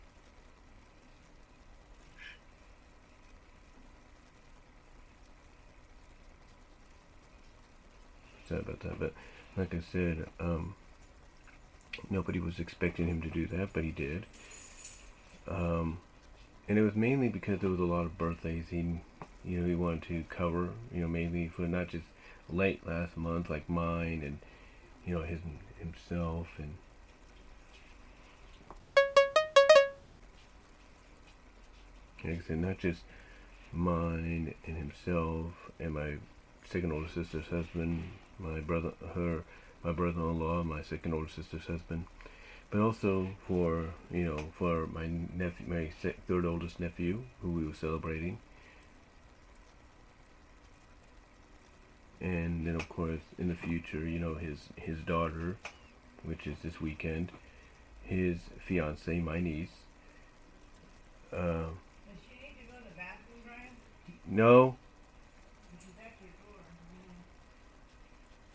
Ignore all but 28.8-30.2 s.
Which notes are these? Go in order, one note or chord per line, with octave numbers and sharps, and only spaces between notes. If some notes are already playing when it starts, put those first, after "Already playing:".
C#5
C#5
D#5
C#5
D#5
C#5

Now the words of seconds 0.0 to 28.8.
About that, but like I said, um, nobody was expecting him to do that, but he did. Um, and it was mainly because there was a lot of birthdays. He, you know, he wanted to cover, you know, maybe for not just late last month like mine, and you know his himself and